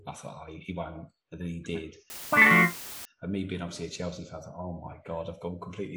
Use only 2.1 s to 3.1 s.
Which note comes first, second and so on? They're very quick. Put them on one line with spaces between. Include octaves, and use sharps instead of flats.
D4 A3 A4 F#4 F3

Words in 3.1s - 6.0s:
And me being obviously a Chelsea fan, I thought, oh my god, I've gone completely